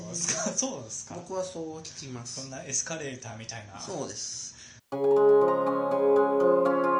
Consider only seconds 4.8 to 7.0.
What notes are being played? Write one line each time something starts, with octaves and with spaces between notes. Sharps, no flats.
C#3 G#5
G#5
A#5
G#3
G#5
F3
A#5
C#4 G#5
C#3 G#5
G#3 G#5
F3
C#4 F5
F4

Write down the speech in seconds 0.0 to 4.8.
そうですか僕はそう聞きます。そんなエスカレーターみたいなそうです。